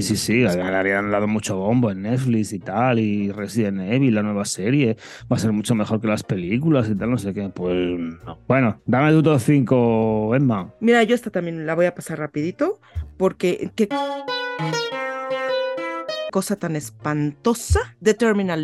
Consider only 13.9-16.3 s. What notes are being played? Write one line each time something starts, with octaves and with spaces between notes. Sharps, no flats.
C#4
B4
D#3
A#4
C4
C4
B4
E4
D#5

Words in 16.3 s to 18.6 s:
cosa tan espantosa. The Terminal